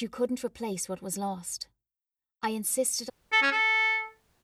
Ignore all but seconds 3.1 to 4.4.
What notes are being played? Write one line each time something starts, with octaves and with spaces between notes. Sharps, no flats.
A4
C#4
A4